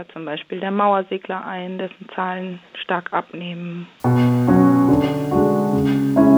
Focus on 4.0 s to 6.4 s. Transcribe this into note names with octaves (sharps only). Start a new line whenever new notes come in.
B2
F#3 C#4 F#4
D3
G#3 D4 F#4
C#3
G#3 C#4 E4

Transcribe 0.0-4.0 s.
da zum Beispiel der Mauersegler ein, dessen Zahlen stark abnehmen.